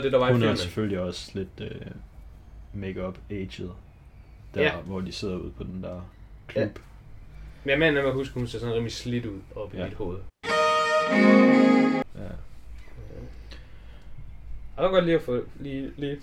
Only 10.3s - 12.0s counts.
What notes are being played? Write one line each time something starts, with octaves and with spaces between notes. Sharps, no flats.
A#4 D#5
G#3 A#3 C4 F#4
D#3 G#4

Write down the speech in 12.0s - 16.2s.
Ja. Jeg kan godt lige at få, lige, lige